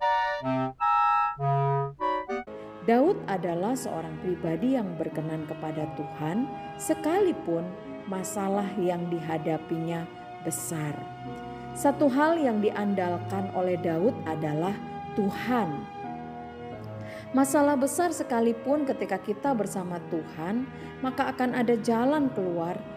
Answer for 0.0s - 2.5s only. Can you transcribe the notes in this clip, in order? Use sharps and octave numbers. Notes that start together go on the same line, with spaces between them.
D5 F#5 A#5
C3 C4
G#5 A#5 E6
C#3
D#4 F#4 C#5 D5 B5
A#3 B3 G4 D5 F#5